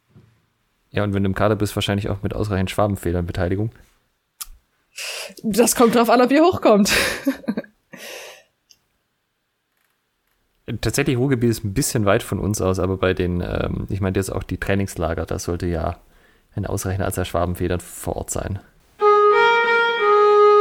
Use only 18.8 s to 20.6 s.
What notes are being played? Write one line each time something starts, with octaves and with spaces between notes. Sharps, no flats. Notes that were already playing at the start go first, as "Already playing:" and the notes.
G#4
A#4
A#4
G#4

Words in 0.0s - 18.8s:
Ja, und wenn du im Kader bist, wahrscheinlich auch mit ausreichend Schwabenfedern Beteiligung. Das kommt drauf an, ob ihr hochkommt. Tatsächlich, Ruhrgebiet ist ein bisschen weit von uns aus, aber bei den, ähm, ich meine jetzt auch die Trainingslager, da sollte ja ein ausreichender Anzahl Schwabenfedern vor Ort sein.